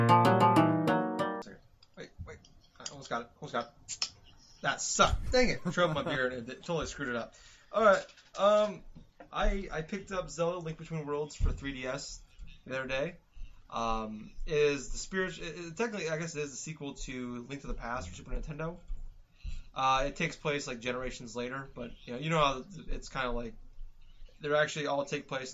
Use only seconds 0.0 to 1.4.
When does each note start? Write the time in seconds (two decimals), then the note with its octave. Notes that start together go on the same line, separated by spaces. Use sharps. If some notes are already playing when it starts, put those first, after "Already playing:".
Already playing: A#2
0.09 F3
0.25 F#3 G3
0.40 F3
0.56 E3 D#4
0.87 F#3 A#3
1.19 G3